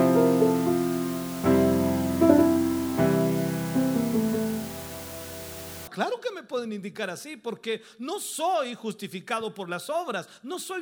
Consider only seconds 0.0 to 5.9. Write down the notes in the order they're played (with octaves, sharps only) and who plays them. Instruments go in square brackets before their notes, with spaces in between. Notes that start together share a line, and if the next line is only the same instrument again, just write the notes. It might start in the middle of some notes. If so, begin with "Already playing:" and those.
Already playing: [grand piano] C3 F3 C4 E4
[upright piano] A#4
A4
F4
[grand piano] F2 C3 G3 C4 E4
[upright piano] E4
D4
E4
[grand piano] C3 E3 G3
[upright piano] C4
A#3
A3
A3